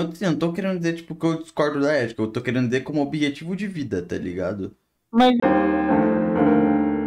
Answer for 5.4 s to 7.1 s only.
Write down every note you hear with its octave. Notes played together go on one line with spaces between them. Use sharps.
D#2 D#3 G3 C4 C5
F2 D#3 A3 C4
D#2 D3 A3 A#4
A#4